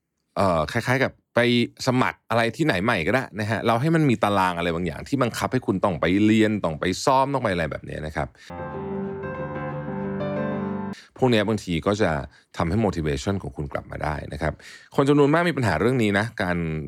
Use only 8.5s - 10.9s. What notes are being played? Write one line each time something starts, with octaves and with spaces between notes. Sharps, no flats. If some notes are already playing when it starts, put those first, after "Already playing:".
Already playing: F2
D2 C5
G3
G2
G2
D2 C5
D2 C5
D2 C5
D2
G2
G2
D3 D5
A3 C5
G2